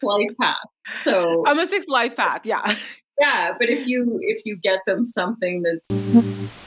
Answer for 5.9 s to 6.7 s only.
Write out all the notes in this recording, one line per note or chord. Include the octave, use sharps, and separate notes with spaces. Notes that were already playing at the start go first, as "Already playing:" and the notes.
Already playing: A2 G3 D4 G4
A#3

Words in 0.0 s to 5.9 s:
life path. So I'm a six life path. Yeah. yeah, but if you if you get them something that's